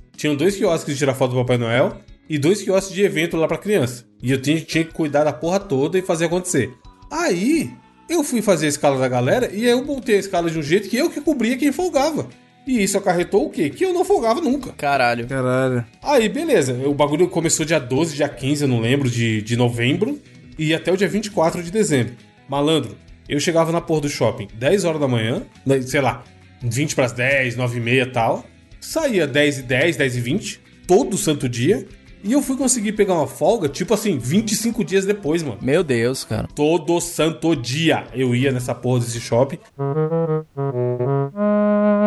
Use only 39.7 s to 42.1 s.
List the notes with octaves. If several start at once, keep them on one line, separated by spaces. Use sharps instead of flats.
C#3
D#3
E3
D#3
C#3
B2
B2
C#3
G#3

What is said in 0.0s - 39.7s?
tinham dois quiosques de tirar foto do Papai Noel e dois quiosques de evento lá pra criança. E eu tinha, tinha que cuidar da porra toda e fazer acontecer. Aí, eu fui fazer a escala da galera e aí eu montei a escala de um jeito que eu que cobria quem folgava. E isso acarretou o quê? Que eu não folgava nunca. Caralho. Caralho. Aí, beleza. O bagulho começou dia 12, dia 15, eu não lembro, de, de novembro. E até o dia 24 de dezembro. Malandro, eu chegava na porra do shopping 10 horas da manhã, né, sei lá, 20 pras 10, 9 e meia e tal. Saía 10 e 10, 10 e 20, todo santo dia. E eu fui conseguir pegar uma folga, tipo assim, 25 dias depois, mano. Meu Deus, cara. Todo santo dia eu ia nessa porra desse shopping.